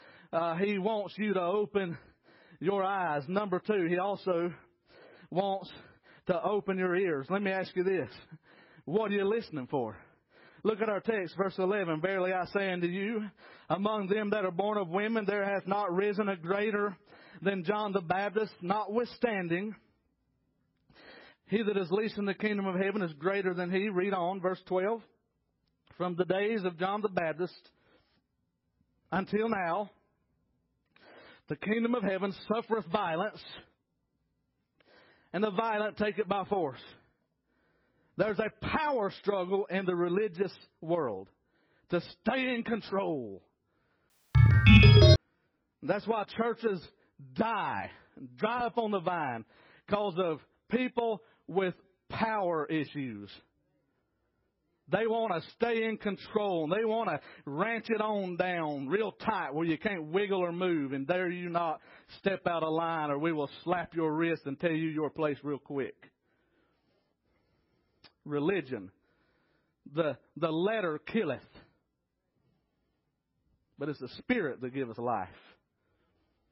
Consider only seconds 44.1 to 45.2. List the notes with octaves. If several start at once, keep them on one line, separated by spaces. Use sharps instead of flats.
D2 A2 C#3
G2 A#2
C#2 A2 F#3 G#3 A3
D#2 A2 C#3 G#4
F#2 C3 F4 D#5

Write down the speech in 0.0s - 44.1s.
Uh, he wants you to open your eyes. Number two, He also wants to open your ears. Let me ask you this. What are you listening for? Look at our text, verse 11. Verily I say unto you, among them that are born of women, there hath not risen a greater than John the Baptist, notwithstanding. He that is least in the kingdom of heaven is greater than he. Read on, verse 12 from the days of John the Baptist until now, the kingdom of heaven suffereth violence, and the violent take it by force. There's a power struggle in the religious world. to stay in control.